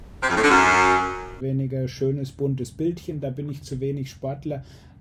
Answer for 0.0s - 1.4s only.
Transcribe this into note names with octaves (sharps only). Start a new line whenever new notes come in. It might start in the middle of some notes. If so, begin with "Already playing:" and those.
C3
F2
A2
D3
F#2